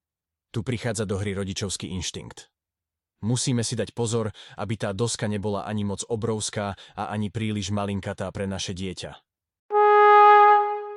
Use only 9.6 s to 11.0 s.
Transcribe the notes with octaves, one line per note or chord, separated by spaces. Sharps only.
G#4